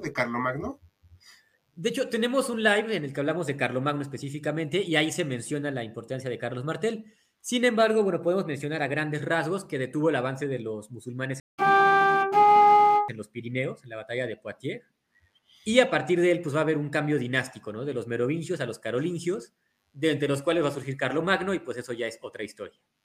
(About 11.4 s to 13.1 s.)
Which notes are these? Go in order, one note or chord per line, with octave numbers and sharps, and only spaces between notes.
G4
G#4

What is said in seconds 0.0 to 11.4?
De Carlomagno. De hecho, tenemos un live en el que hablamos de Carlomagno específicamente y ahí se menciona la importancia de Carlos Martel. Sin embargo, bueno, podemos mencionar a grandes rasgos que detuvo el avance de los musulmanes